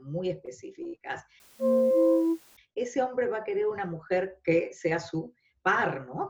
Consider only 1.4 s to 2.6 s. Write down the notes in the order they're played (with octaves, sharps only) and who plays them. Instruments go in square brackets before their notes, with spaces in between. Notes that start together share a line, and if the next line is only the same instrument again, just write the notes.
[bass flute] A#3 [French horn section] C5
[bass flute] E4